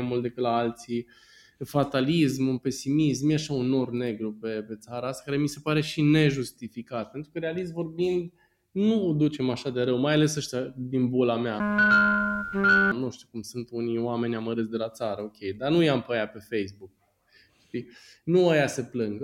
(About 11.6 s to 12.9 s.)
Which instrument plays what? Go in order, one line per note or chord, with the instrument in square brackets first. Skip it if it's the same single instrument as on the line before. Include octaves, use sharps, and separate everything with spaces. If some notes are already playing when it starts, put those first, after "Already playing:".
Already playing: [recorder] G#3
[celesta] F#6
F6
[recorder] G3
[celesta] F6
F#6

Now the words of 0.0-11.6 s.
mult decât la alții fatalism, un pesimism, e așa un nor negru pe, pe țara asta care mi se pare și nejustificat. Pentru că, realist vorbind, nu o ducem așa de rău, mai ales ăștia din bula mea.